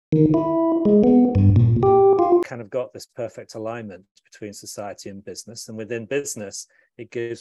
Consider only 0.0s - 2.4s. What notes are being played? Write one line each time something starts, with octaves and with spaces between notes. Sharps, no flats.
D#3
E4
G#3
B3
G2
A#2
G4
F4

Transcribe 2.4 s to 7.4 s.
kind of got this perfect alignment between society and business. And within business, it gives